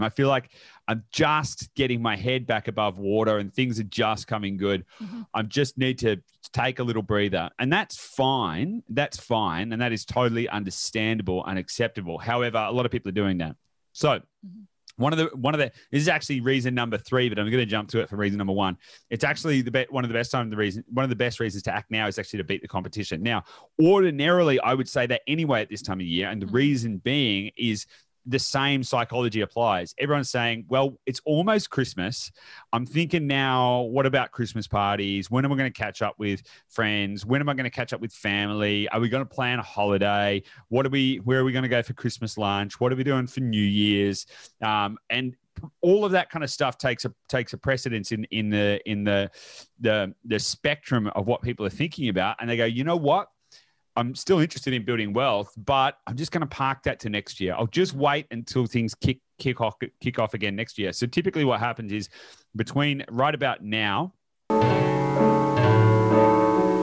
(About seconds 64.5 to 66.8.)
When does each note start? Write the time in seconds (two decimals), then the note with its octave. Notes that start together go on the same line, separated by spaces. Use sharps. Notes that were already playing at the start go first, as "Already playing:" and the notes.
Already playing: F#3 A3 D#4 A4 C#5
64.61 B2
64.69 C#3 F#3
65.16 A3 D#4 A4 C#5
65.57 B2
65.63 A2 F#3
66.10 A3 D#4 A4 C#5
66.56 F#3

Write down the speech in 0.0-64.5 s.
I feel like I'm just getting my head back above water and things are just coming good. Mhm. I just need to take a little breather. And that's fine. That's fine. And that is totally understandable and acceptable. However, a lot of people are doing that. So Mhm. One of the one of the this is actually reason number three, but I'm going to jump to it for reason number one. It's actually the be- one of the best time the reason one of the best reasons to act now is actually to beat the competition. Now, ordinarily, I would say that anyway at this time of year, and the Mhm. reason being is the same psychology applies. Everyone's saying, well, it's almost Christmas. I'm thinking now, what about Christmas parties? When am I going to catch up with friends? When am I going to catch up with family? Are we going to plan a holiday? What are we, where are we going to go for Christmas lunch? What are we doing for New Year's? Um, and all of that kind of stuff takes a takes a precedence in in the in the the the spectrum of what people are thinking about and they go you know what I'm still interested in building wealth, but I'm just going to park that to next year. I'll just wait until things kick kick off kick off again next year. So typically, what happens is between right about now,